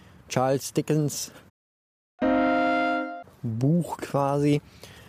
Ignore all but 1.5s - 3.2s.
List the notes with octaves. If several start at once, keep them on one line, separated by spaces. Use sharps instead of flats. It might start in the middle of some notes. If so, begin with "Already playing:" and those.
C4 D#4 F5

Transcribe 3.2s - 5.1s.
Buch quasi.